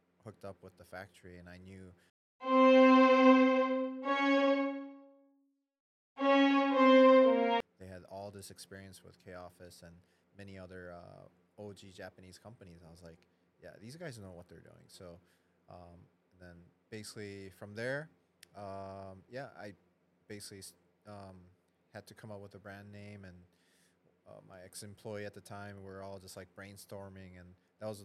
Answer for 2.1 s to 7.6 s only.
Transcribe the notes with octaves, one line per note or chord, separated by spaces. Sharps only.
C4 C5
C#4 C#5
C#4 C#5
C4 C5
A#3 A#4